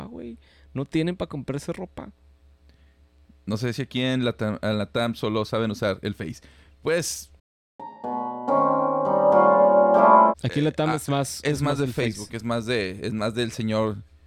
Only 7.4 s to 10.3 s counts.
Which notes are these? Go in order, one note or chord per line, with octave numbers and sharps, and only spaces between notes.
A#5
B2 B4
D#3 C4 C#4
G3 D#4
A#2 G3 F4 F#4
G3 A3 E4 F4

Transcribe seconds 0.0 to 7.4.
güey. No tienen para comprarse ropa. No sé si aquí en la, TAM solo saben usar el Face. Pues...